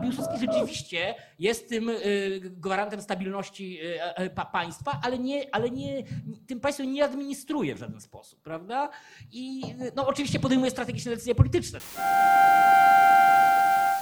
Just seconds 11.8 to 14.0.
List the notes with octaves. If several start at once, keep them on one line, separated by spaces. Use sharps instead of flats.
F5 G5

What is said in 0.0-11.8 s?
Piłsudski rzeczywiście jest tym y, gwarantem stabilności y, e, pa, państwa, ale, nie, ale nie, tym państwem nie administruje w żaden sposób, prawda? I no, oczywiście podejmuje strategiczne decyzje polityczne,